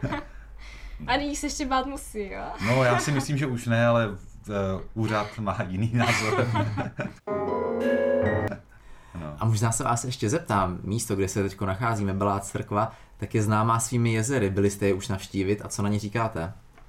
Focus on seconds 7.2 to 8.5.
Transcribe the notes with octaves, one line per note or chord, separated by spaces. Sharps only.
F#2 G3 G#3
F2 A#3 B5
B3 C#5
F#1 G#2 A#6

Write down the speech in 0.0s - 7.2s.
A nyní se ještě bát musí, jo? No, já si myslím, že už ne, ale uh, úřad má jiný názor.